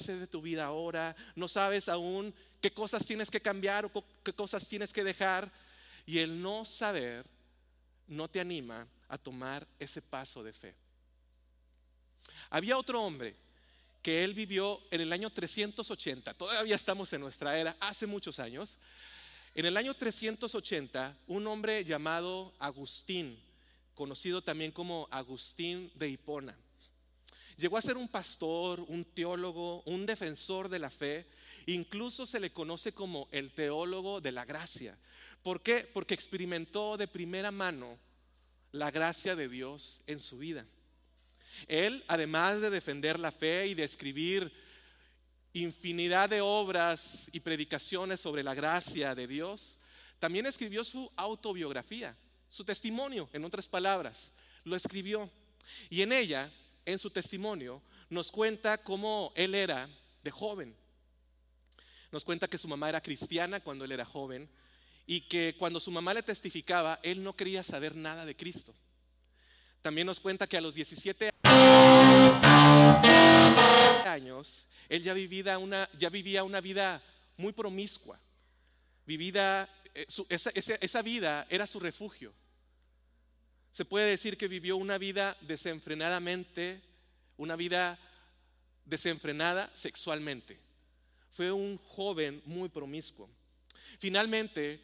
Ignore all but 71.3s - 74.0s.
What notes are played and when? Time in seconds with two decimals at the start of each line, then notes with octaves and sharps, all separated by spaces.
71.45 C2 C4
72.43 D2 D3
73.04 A#3 E4
73.57 B3 A#4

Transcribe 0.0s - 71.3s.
ser de tu vida ahora, no sabes aún qué cosas tienes que cambiar o qué cosas tienes que dejar. Y el no saber no te anima a tomar ese paso de fe. Había otro hombre que él vivió en el año 380, todavía estamos en nuestra era, hace muchos años. En el año 380, un hombre llamado Agustín, conocido también como Agustín de Hipona, llegó a ser un pastor, un teólogo, un defensor de la fe, incluso se le conoce como el teólogo de la gracia. ¿Por qué? Porque experimentó de primera mano la gracia de Dios en su vida. Él, además de defender la fe y de escribir infinidad de obras y predicaciones sobre la gracia de Dios, también escribió su autobiografía, su testimonio, en otras palabras, lo escribió. Y en ella, en su testimonio, nos cuenta cómo él era de joven. Nos cuenta que su mamá era cristiana cuando él era joven y que cuando su mamá le testificaba, él no quería saber nada de Cristo. También nos cuenta que a los 17